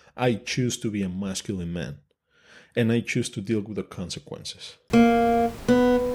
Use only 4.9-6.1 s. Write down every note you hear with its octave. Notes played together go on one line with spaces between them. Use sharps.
A#3
B3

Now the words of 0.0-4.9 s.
I choose to be a masculine man. And I choose to deal with the consequences.